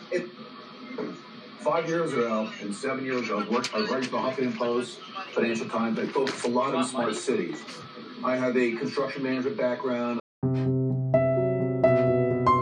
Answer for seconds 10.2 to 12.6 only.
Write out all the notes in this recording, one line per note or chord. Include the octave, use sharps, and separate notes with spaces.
C3
C3
C3
C3 E5
F#3
C3
B2 E5
B2
B2
C6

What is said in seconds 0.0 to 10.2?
It, Five years ago and seven years ago, I worked, I was writing for the Huffington Post, Financial Times. I focused a lot on smart cities. I have a construction management background.